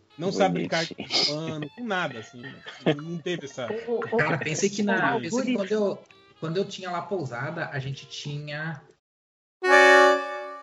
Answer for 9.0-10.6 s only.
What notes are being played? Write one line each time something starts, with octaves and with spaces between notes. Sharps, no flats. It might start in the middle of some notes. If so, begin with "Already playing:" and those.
C#4 F#4 D5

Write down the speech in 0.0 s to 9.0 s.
não sabe brincar de pano, com nada, assim. Não teve essa. Cara, pensei que na. Pensei que quando eu, quando eu tinha lá pousada, a gente tinha